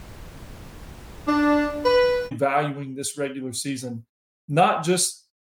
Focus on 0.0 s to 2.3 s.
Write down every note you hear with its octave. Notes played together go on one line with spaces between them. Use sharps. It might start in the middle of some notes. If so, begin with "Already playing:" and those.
D4
B4